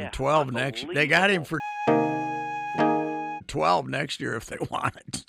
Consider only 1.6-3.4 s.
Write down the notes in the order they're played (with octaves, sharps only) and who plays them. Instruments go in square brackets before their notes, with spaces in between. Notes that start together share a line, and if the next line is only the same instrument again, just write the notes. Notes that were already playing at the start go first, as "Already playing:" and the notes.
Already playing: [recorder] G#5
[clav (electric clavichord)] C3 D#3 A#3 D#4
D#3 A#3 D#4 G#4